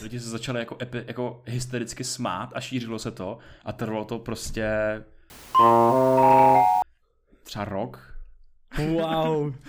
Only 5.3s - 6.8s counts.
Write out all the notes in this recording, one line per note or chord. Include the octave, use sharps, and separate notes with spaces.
C6
A#2 A#5
C3
A#5
G#5
A#5
G#5
F#5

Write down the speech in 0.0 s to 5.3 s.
Lidi se začali jako, epi, jako hystericky smát a šířilo se to a trvalo to prostě